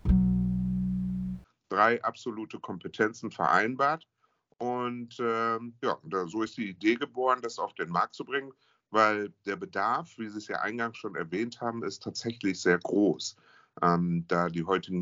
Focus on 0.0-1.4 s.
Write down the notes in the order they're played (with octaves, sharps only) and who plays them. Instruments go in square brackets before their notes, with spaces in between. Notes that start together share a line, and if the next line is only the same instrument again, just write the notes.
[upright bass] B1 F#3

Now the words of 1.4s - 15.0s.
drei absolute Kompetenzen vereinbart. Und äh, ja, so ist die Idee geboren, das auf den Markt zu bringen, weil der Bedarf, wie Sie es ja eingangs schon erwähnt haben, ist tatsächlich sehr groß ähm, da die heutigen